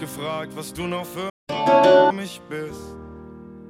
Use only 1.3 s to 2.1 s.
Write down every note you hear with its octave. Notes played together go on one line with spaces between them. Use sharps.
D3 A3 D4
C#4 E4
D4 F#4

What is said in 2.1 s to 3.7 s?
mich bist.